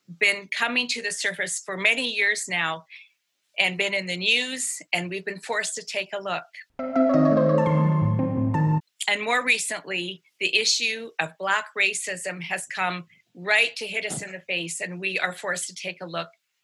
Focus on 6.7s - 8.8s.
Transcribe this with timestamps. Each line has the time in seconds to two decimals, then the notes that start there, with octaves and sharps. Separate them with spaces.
6.79 C4 E5
6.96 C4 E5
7.09 C#5
7.14 D#3 D#5
7.25 C#5
7.32 A3
7.37 C5
7.49 A3 C#5
7.58 A5
7.66 D#3 C6
7.85 F#3
8.02 A2
8.19 C4
8.37 A2
8.54 D#3 A5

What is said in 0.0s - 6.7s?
been coming to the surface for many years now and been in the news, and we've been forced to take a look.